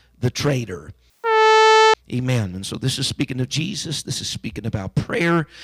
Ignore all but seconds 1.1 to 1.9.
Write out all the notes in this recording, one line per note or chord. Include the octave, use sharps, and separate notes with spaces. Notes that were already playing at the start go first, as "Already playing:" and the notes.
A4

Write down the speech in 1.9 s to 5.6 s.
Amen. And so this is speaking of Jesus. This is speaking about prayer.